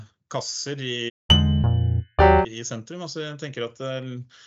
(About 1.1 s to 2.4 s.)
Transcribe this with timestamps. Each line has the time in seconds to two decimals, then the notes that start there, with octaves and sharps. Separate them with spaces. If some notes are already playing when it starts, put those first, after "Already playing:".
1.30 E2 D3 G#3 F#7
1.64 F2 A#2
2.19 D#2 F#3 G4 D5